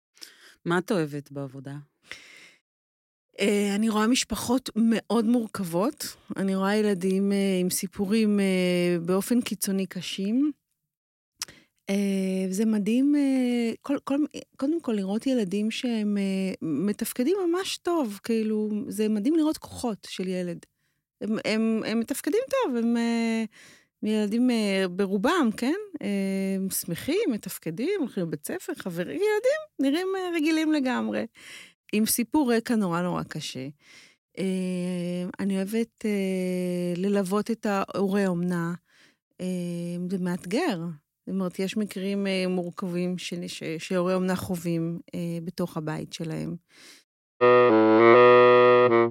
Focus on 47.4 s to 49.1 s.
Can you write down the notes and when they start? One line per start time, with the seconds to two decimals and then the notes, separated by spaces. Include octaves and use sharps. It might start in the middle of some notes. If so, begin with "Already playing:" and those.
Already playing: B2
47.70 A2
48.00 A#2
48.14 B2
48.89 A#2